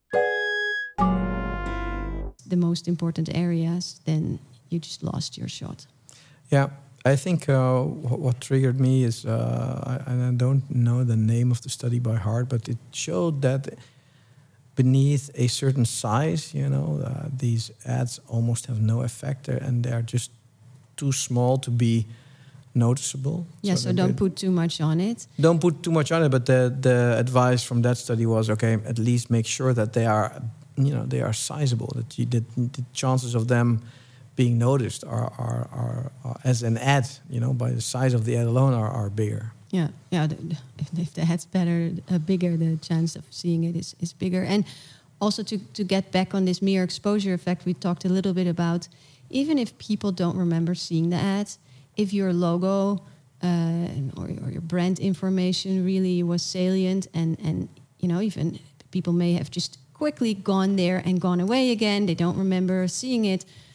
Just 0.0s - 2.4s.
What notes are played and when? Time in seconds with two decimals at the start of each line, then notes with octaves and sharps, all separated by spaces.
0.13 G#4 B4 D5 F#5 G#6
0.98 G1 A#2 F#3 G#3 F4 G#5 D6
1.66 C4 E4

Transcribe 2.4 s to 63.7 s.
the most important areas, then you just lost your shot. Yeah, I think uh, what, triggered me is, uh, I, I don't know the name of the study by heart, but it showed that beneath a certain size, you know, uh, these ads almost have no effect and they're just too small to be noticeable. Yeah, so, that don't put too much on it. don't put too much on it. But the the advice from that study was okay. At least make sure that they are, you know, they are sizable. That you that the chances of them being noticed are, are, are, are as an ad, you know, by the size of the ad alone are, are bigger. Yeah, yeah. The, the- if, the head's better, uh, bigger, the chance of seeing it is, is bigger. And also to to get back on this mere exposure effect, we talked a little bit about. Even if people don't remember seeing the ad, if your logo uh, or, or your brand information really was salient, and and you know even people may have just quickly gone there and gone away again. They don't remember seeing it.